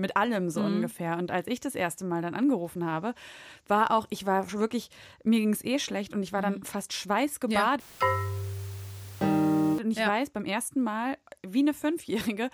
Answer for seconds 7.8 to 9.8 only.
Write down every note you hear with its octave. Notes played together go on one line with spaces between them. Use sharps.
G2 C5 E6
D#3 G3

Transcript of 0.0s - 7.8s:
mit allem so mhm. ungefähr. Und als ich das erste Mal dann angerufen habe, war auch, ich war wirklich, mir ging es eh schlecht und ich war dann fast schweißgebadet